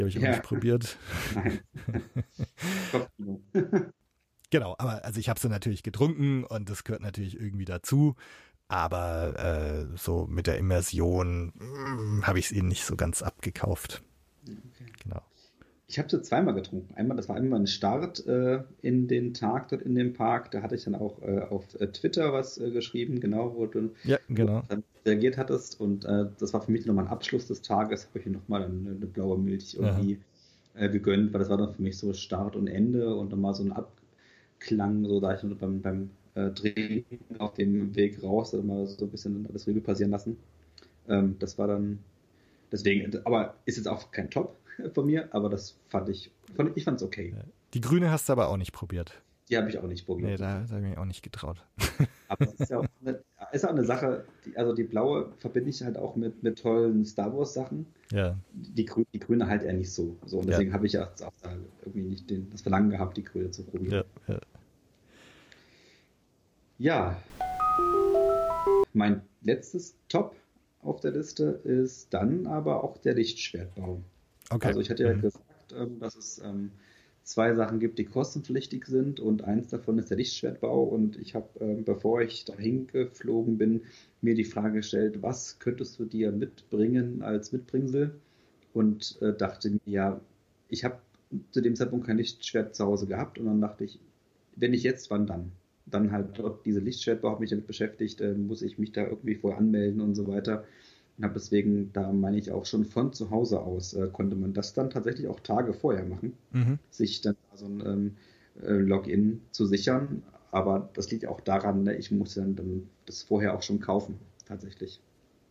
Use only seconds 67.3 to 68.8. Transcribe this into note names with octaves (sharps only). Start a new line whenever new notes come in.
F#5
D#6
F4
G4
E5
E6
B5
G4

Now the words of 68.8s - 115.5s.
mein letztes Top auf der Liste ist dann aber auch der Lichtschwertbau. Okay. Also ich hatte ja mhm. gesagt, ähm, dass es ähm, zwei Sachen gibt, die kostenpflichtig sind und eins davon ist der Lichtschwertbau. Und ich habe, äh, bevor ich dahin geflogen bin, mir die Frage gestellt, was könntest du dir mitbringen als Mitbringsel? Und äh, dachte mir, ja, ich habe zu dem Zeitpunkt kein Lichtschwert zu Hause gehabt. Und dann dachte ich, wenn nicht jetzt, wann dann? Dann halt dort diese Lichtschwertbau, habe mich damit beschäftigt, äh, muss ich mich da irgendwie vorher anmelden und so weiter habe deswegen, da meine ich auch schon von zu Hause aus, äh, konnte man das dann tatsächlich auch Tage vorher machen, mhm. sich dann so ein ähm, äh, Login zu sichern. Aber das liegt auch daran, ne, ich musste dann, dann das vorher auch schon kaufen, tatsächlich.